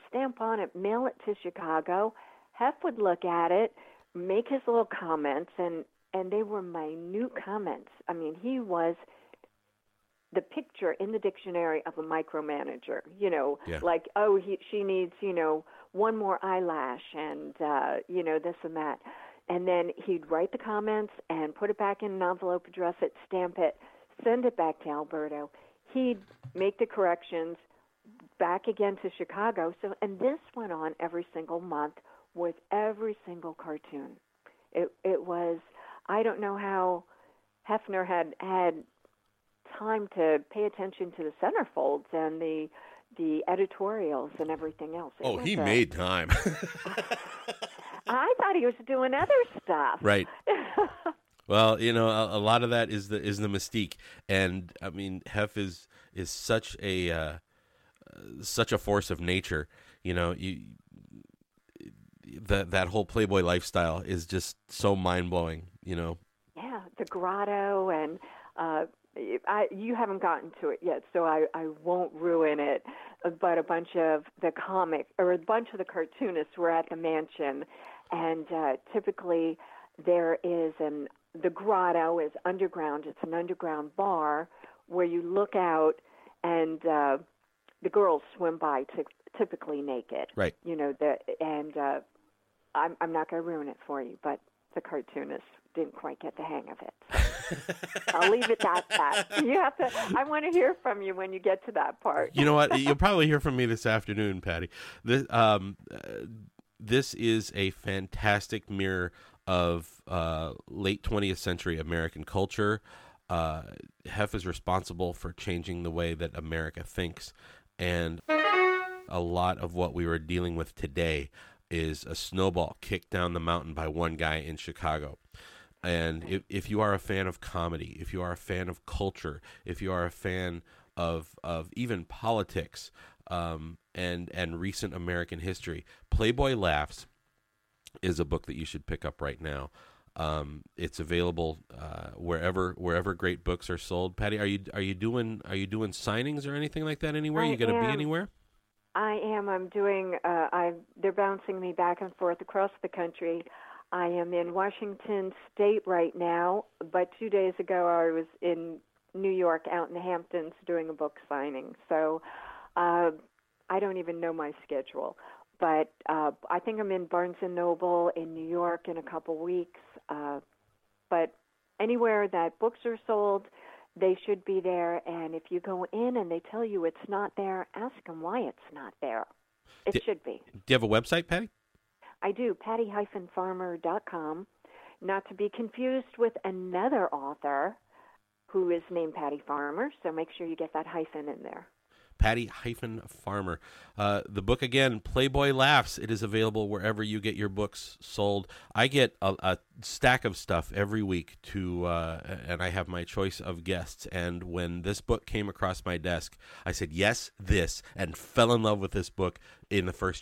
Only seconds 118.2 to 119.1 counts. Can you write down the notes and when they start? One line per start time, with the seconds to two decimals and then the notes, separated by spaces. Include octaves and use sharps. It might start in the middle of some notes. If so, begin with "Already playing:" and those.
118.29 D#4
118.36 D#5
118.44 G#4
118.52 F#4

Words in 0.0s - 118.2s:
stamp on it, mail it to Chicago. Hef would look at it, make his little comments, and and they were minute comments. I mean, he was the picture in the dictionary of a micromanager. You know, Yeah. like oh, he she needs you know one more eyelash and uh, you know this and that. And then he'd write the comments and put it back in an envelope, address it, stamp it, send it back to Alberto. He'd make the corrections back again to Chicago. So, and this went on every single month with every single cartoon. It it was. I don't know how Hefner had had time to pay attention to the centerfolds and the the editorials and everything else. It oh, he a- made time. I thought he was doing other stuff. right. Well, you know, a, a lot of that is the is the mystique, and I mean, Hef is is such a uh, such a force of nature. You know, you that that whole Playboy lifestyle is just so mind blowing. You know, Yeah, the grotto and uh I, you haven't gotten to it yet, so I, I won't ruin it. But a bunch of the comic or a bunch of the cartoonists were at the mansion, and uh, typically there is an the grotto is underground. It's an underground bar where you look out, and uh, the girls swim by, ty- typically naked. Right. You know the and uh, I'm I'm not going to ruin it for you, but the cartoonist didn't quite get the hang of it. I'll leave it at that. You have to. I want to hear from you when you get to that part. you know what? You'll probably hear from me this afternoon, Patty. This um, uh, this is a fantastic mirror of uh, late 20th century American culture. Uh, Hef is responsible for changing the way that America thinks, and